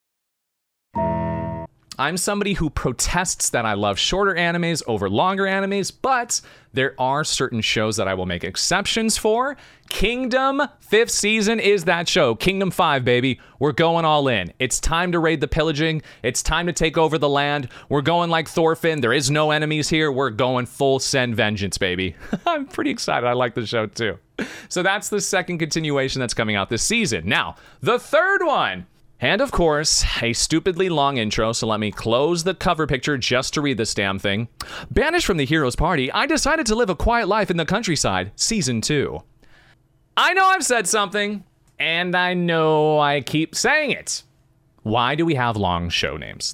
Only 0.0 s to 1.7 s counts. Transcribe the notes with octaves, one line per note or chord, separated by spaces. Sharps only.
E2 G#2 B2 G#3 E5 A#5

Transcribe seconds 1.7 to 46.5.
I'm somebody who protests that I love shorter animes over longer animes, but there are certain shows that I will make exceptions for. Kingdom, fifth season is that show. Kingdom 5, baby. We're going all in. It's time to raid the pillaging. It's time to take over the land. We're going like Thorfinn. There is no enemies here. We're going full send vengeance, baby. I'm pretty excited. I like the show too. So that's the second continuation that's coming out this season. Now, the third one and of course, a stupidly long intro, so let me close the cover picture just to read this damn thing. Banished from the hero's party, I decided to live a quiet life in the countryside, season 2. I know I've said something, and I know I keep saying it. Why do we have long show names?